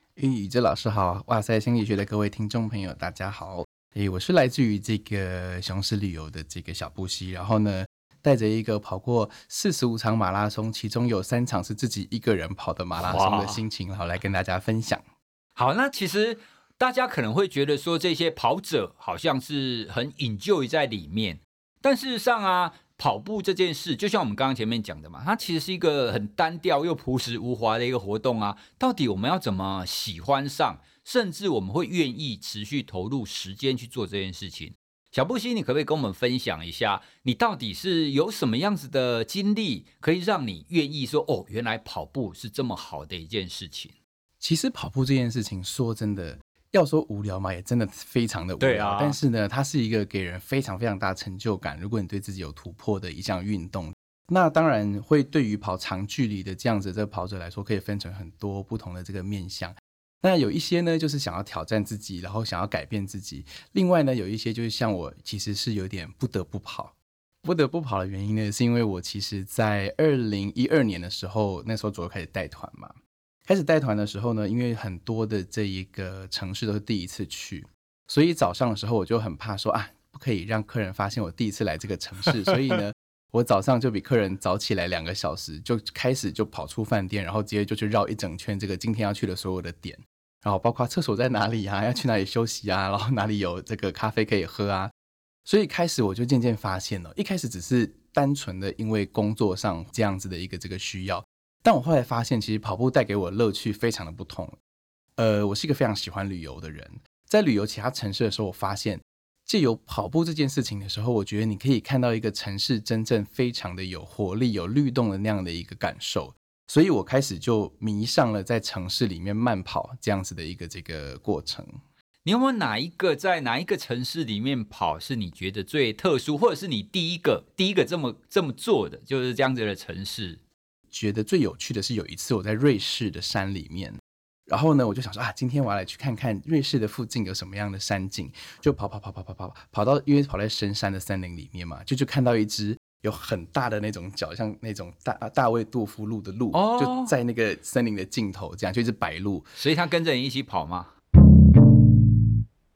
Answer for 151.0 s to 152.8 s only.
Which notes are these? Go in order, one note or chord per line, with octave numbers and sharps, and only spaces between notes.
D#2 C#3 F3 G#3
A1 C3 A3 D4